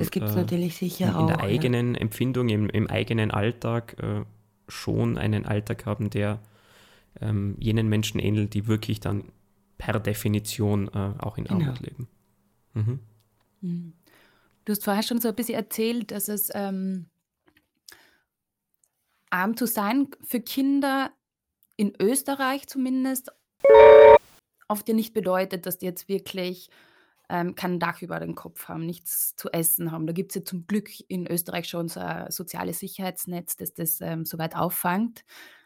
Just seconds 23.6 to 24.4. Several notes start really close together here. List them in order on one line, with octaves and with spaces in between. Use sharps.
C#5 A4 A#5 D5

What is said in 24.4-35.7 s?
oft ja nicht bedeutet, dass die jetzt wirklich ähm, kein Dach über den Kopf haben, nichts zu essen haben. Da gibt es ja zum Glück in Österreich schon so ein soziales Sicherheitsnetz, das das ähm, soweit auffangt.